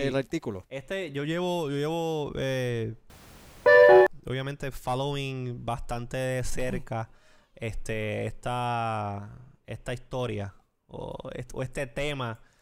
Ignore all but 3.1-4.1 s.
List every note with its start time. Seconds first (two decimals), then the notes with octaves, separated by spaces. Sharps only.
3.66 B4 D5
3.89 F#4 G#5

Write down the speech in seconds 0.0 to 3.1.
del artículo. Este, yo llevo, yo llevo, eh,